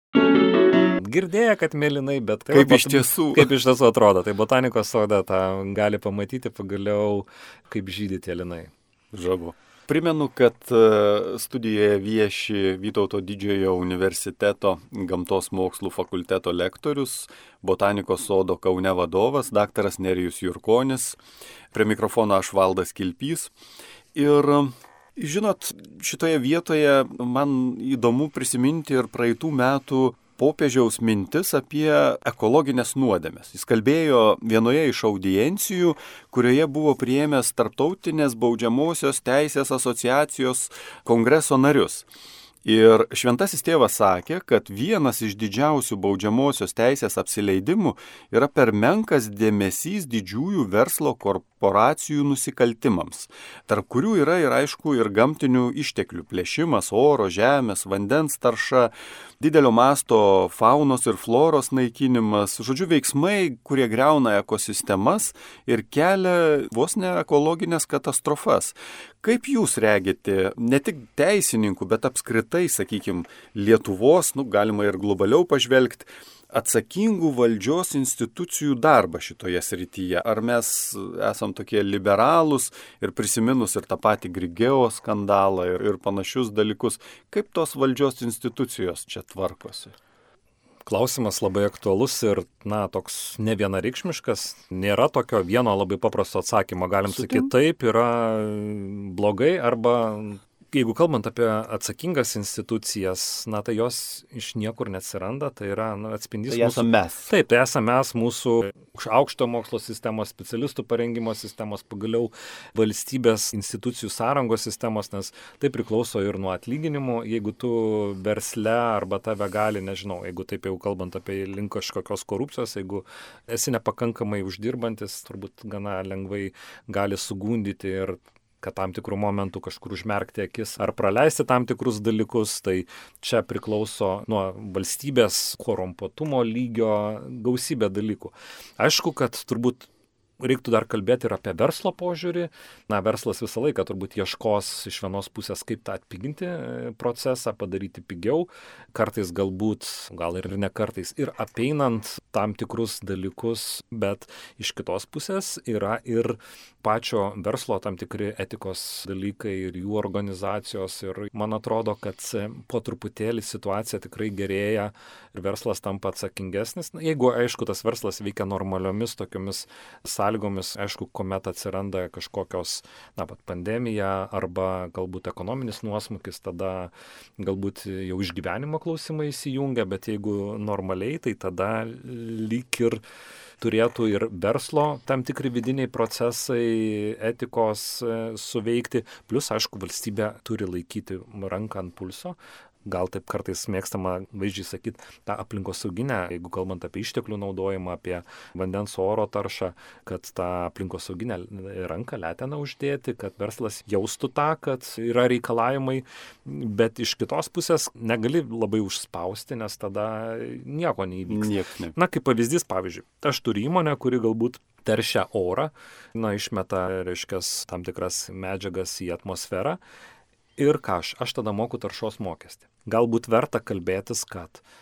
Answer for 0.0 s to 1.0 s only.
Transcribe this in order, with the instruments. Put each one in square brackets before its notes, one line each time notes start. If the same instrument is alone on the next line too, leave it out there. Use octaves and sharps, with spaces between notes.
[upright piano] F#3 A3 [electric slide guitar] C#4
[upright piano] F#3 [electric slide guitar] A4
[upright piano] C#4 E4 [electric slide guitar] F#4
[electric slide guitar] F#3 [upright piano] C#4 E4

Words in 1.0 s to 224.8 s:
Girdėję, kad mėlynai, bet kaip, kaip iš tiesų. Kaip iš tiesų atrodo, tai botanikos soda tą gali pamatyti pagaliau, kaip žydyti linai. Žabu. Primenu, kad e, studijoje vieši Vytauto didžiojo universiteto gamtos mokslų fakulteto lektorius, botanikos sodo Kaune vadovas, daktaras Nerijus Jurkonis, prie mikrofono aš valdas Kilpys. Ir žinot, šitoje vietoje man įdomu prisiminti ir praeitų metų popiežiaus mintis apie ekologinės nuodėmės. Jis kalbėjo vienoje iš audiencijų, kurioje buvo priėmęs Tarptautinės baudžiamosios teisės asociacijos kongreso narius. Ir šventasis tėvas sakė, kad vienas iš didžiausių baudžiamosios teisės apsileidimų yra per menkas dėmesys didžiųjų verslo korporacijų nusikaltimams, tarp kurių yra ir aišku ir gamtinių išteklių plėšimas, oro, žemės, vandens tarša, didelio masto faunos ir floros naikinimas, žodžiu veiksmai, kurie greuna ekosistemas ir kelia vos ne ekologinės katastrofas. Kaip jūs regite ne tik teisininkų, bet apskritai, sakykime, Lietuvos, nu, galima ir globaliau pažvelgti, atsakingų valdžios institucijų darbą šitoje srityje? Ar mes esam tokie liberalūs ir prisiminus ir tą patį Grigeo skandalą ir, ir panašius dalykus, kaip tos valdžios institucijos čia tvarkosi? Klausimas labai aktualus ir, na, toks ne vienareikšmiškas, nėra tokio vieno labai paprasto atsakymo. Galim sakyti, taip yra blogai arba jeigu kalbant apie atsakingas institucijas, na tai jos iš niekur neatsiranda, tai yra na, atspindys tai mūsų. mes. Taip, tai esame mes mūsų aukšto mokslo sistemos, specialistų parengimo sistemos, pagaliau valstybės institucijų sąrangos sistemos, nes tai priklauso ir nuo atlyginimų. Jeigu tu versle arba tave gali, nežinau, jeigu taip jau kalbant apie link kažkokios korupcijos, jeigu esi nepakankamai uždirbantis, turbūt gana lengvai gali sugundyti ir kad tam tikrų momentų kažkur užmerkti akis ar praleisti tam tikrus dalykus, tai čia priklauso nuo valstybės korumpuotumo lygio gausybė dalykų. Aišku, kad turbūt reiktų dar kalbėti ir apie verslo požiūrį. Na, verslas visą laiką turbūt ieškos iš vienos pusės, kaip tą atpiginti e, procesą, padaryti pigiau, kartais galbūt, gal ir ne kartais, ir apeinant tam tikrus dalykus, bet iš kitos pusės yra ir pačio verslo tam tikri etikos dalykai ir jų organizacijos. Ir man atrodo, kad po truputėlį situacija tikrai gerėja ir verslas tampa atsakingesnis. Na, jeigu, aišku, tas verslas veikia normaliomis tokiomis sąlygomis, sąlygomis, aišku, kuomet atsiranda kažkokios, na, pat pandemija arba galbūt ekonominis nuosmukis, tada galbūt jau išgyvenimo klausimai įsijungia, bet jeigu normaliai, tai tada lyg ir turėtų ir verslo tam tikri vidiniai procesai, etikos e, suveikti, plus, aišku, valstybė turi laikyti ranką ant pulso, gal taip kartais mėgstama vaizdžiai sakyti, tą aplinkosauginę, jeigu kalbant apie išteklių naudojimą, apie vandens oro taršą, kad tą aplinkosauginę ranką leteną uždėti, kad verslas jaustų tą, kad yra reikalavimai, bet iš kitos pusės negali labai užspausti, nes tada nieko neįvyks. Niek, ne. Na, kaip pavyzdys, pavyzdžiui, aš turiu įmonę, kuri galbūt teršia orą, na, išmeta, reiškia, tam tikras medžiagas į atmosferą ir ką aš, aš tada moku taršos mokestį. Galbūt verta kalbėtis, kad